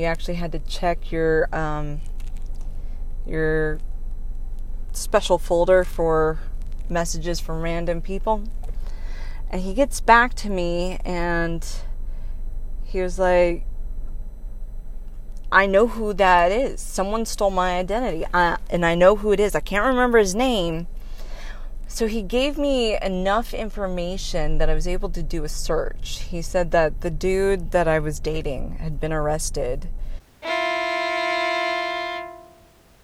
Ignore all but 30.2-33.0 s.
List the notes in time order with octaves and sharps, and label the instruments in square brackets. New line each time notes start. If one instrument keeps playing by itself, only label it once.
[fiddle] E4 F4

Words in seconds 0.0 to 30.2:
you actually had to check your um, your special folder for messages from random people. And he gets back to me and he was like, I know who that is. Someone stole my identity, I, and I know who it is. I can't remember his name. So he gave me enough information that I was able to do a search. He said that the dude that I was dating had been arrested,